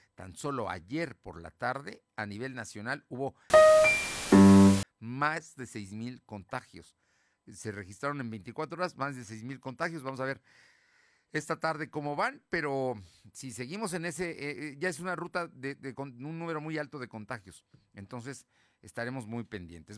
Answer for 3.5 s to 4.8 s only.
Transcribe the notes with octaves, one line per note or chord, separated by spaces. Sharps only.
D#5
D7
G2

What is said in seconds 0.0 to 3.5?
Tan solo ayer por la tarde a nivel nacional hubo